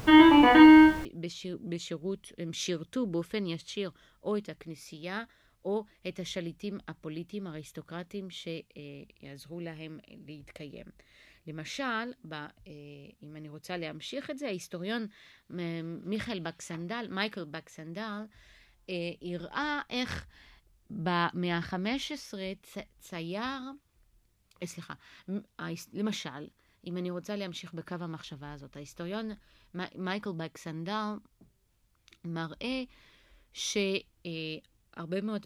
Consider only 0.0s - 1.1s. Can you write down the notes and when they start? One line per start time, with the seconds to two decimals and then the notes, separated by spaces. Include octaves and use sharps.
0.07 D#4
0.19 E4
0.31 D4
0.43 B3
0.54 D#4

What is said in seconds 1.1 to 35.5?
בש, בשירות, הם שירתו באופן ישיר או את הכנסייה או את השליטים הפוליטיים האריסטוקרטיים שיעזרו להם להתקיים. למשל, ב, אה, אם אני רוצה להמשיך את זה, ההיסטוריון מיכאל בקסנדל, מייקל בקסנדל, אה, הראה איך במאה ה-15 צייר, אה, סליחה, למשל, אם אני רוצה להמשיך בקו המחשבה הזאת, ההיסטוריון מייקל בקסנדל מראה ש... הרבה מאוד